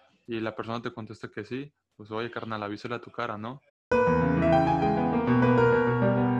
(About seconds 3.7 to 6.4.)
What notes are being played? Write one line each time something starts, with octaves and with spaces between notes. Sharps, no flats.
A#3 B4
E2
C#3
E3
E5
C#3 G5
C#3 G#5
G#3 G5
B3
A#3
B2
A#3 B4
B2 A#4
B2
B2
G3
B3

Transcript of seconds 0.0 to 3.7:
Y la persona te contesta que sí, pues oye, carnal, avísale a tu cara, ¿no?